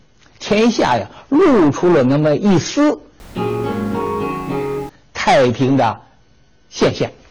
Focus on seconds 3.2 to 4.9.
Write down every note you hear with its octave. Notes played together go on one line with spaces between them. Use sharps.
A#2 F#3 C#4 G#4
G#2 F#3 A#3 C#4
F#2 D#3 G#3 F#4 A#4
D#3 F#3 C#4 F#4
C#3 F#3 D#4 G#4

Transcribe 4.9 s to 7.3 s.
太平的现象。